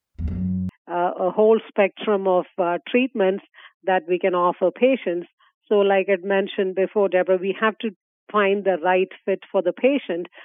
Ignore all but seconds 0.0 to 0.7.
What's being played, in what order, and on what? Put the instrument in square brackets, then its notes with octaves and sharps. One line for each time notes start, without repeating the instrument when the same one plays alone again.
[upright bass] E2
F#2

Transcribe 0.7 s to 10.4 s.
uh, a whole spectrum of uh, treatments that we can offer patients. So, like I mentioned before, Deborah, we have to find the right fit for the patient.